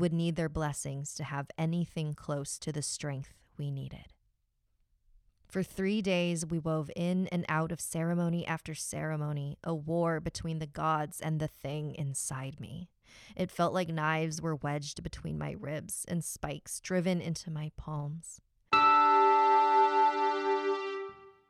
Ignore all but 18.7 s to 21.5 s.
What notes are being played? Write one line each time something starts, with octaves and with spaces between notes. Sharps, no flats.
D4 G4 E6